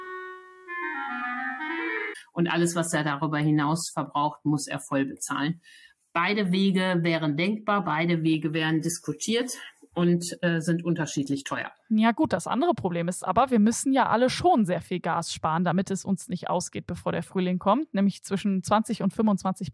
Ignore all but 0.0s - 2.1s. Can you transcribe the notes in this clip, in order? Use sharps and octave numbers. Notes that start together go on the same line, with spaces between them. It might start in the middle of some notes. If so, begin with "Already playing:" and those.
Already playing: F#4
F4
D#4
C#4
B3
B3
C4
D#4
E4
A#4
A4
G#4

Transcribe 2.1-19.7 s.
und alles, was er darüber hinaus verbraucht, muss er voll bezahlen. Beide Wege wären denkbar, beide Wege wären diskutiert und äh, sind unterschiedlich teuer. Ja gut, das andere Problem ist aber, wir müssen ja alle schon sehr viel Gas sparen, damit es uns nicht ausgeht, bevor der Frühling kommt, nämlich zwischen 20 und 25